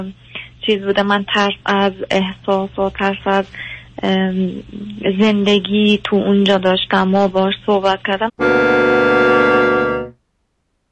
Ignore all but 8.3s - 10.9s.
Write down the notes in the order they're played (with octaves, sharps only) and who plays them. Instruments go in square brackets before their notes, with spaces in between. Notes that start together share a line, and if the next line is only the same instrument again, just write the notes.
[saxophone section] D2 B2 A#3